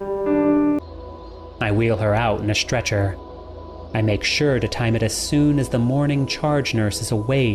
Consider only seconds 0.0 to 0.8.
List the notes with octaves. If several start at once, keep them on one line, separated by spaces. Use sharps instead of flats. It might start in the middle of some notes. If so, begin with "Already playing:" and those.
Already playing: G3
D4